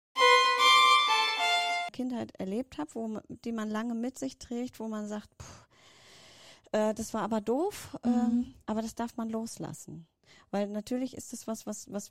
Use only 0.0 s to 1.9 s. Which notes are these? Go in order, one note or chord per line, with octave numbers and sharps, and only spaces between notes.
B4 C6
C6 D6
A4 A5
F5